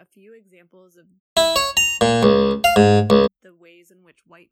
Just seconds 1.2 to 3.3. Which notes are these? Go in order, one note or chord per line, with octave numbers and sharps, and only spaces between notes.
E4
C#5
A#5
A#2
C#2
F5
G#2
C#2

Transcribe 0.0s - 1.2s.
few examples of